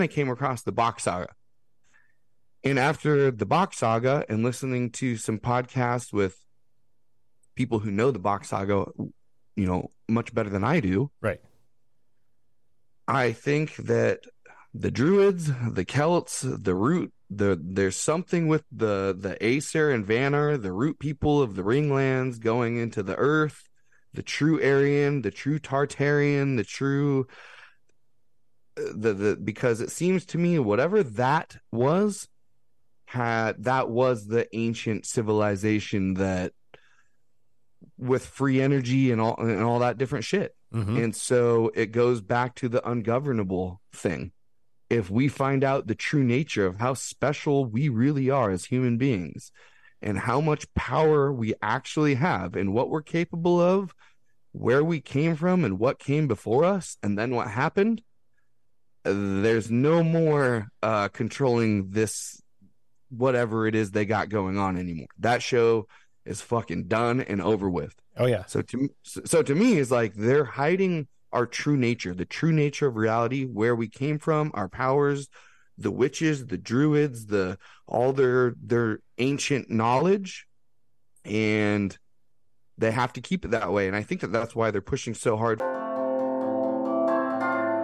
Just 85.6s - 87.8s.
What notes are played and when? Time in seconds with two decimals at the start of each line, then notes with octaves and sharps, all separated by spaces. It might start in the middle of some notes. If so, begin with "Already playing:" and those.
Already playing: C3 F3 D4 F4 G4 A4
85.74 A3
85.96 C3
86.19 C3
86.41 A2
86.63 A2
86.85 E3
87.07 A3 C4 E4
87.30 A2
87.40 D4 F4
87.52 A2